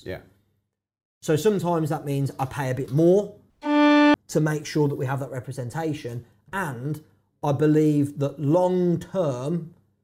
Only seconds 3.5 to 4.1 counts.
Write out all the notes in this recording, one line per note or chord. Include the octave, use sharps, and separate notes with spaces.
D4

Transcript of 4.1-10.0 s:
to make sure that we have that representation. And I believe that long term,